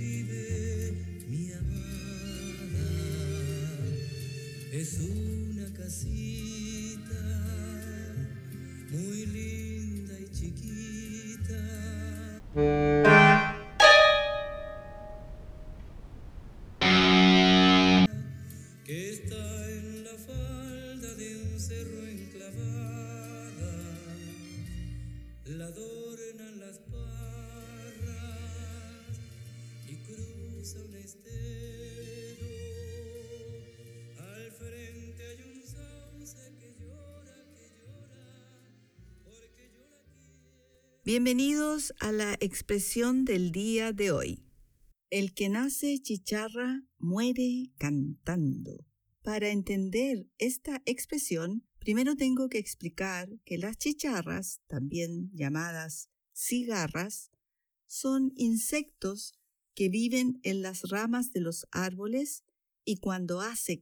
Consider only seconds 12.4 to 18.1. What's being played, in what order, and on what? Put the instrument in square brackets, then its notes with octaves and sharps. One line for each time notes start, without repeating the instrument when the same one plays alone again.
[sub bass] C2 [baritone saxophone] D3
[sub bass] D#3 [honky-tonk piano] G#3 [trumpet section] A3 D4 G5
[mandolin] D5 D#5 G#5
[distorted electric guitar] F#2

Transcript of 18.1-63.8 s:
que está en la falda de un cerro enclavada. La adornan las parras y cruza un estero. Al frente hay un sauce que llora, que llora, porque yo la quiero. Bienvenidos a la expresión del día de hoy. El que nace chicharra muere cantando. Para entender esta expresión, primero tengo que explicar que las chicharras, también llamadas cigarras, son insectos que viven en las ramas de los árboles y cuando hace